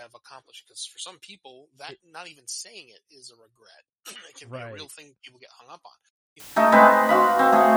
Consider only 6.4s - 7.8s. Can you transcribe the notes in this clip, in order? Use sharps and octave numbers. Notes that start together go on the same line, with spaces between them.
A3 D#4 A4
G#3 C4 B4
F#4 F5 B5
C4
A3 G#4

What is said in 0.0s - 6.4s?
have accomplished. Because for some people, that not even saying it is a regret. it can be a real thing people get hung up on. He